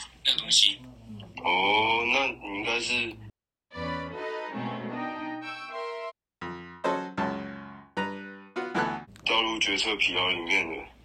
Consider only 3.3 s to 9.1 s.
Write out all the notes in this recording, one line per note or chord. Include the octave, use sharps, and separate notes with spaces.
E2 C#4 B4 D5 B5
D#4 F#4 A4 B4 D#5
B2 D#3 G#3 A3 C4 C#4
D4 D#4 D#5 G5
G5 C#6 E6
A#4 E5 C6
F2
F#3 C#4 A4 C5 D#5
C#2 F#2 C#3 A5
G2 B4 A#5
B3 F4 F#4
D2 E3 B3 A4 G#5 F#6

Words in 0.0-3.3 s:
那个东西。哦，那你应该是